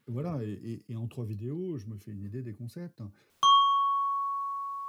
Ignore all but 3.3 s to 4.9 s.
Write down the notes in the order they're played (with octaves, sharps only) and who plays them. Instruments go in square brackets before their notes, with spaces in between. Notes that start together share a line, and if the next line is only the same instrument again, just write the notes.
[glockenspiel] C#6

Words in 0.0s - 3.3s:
voilà et et et en 3 vidéos, je me fais une idée des concepts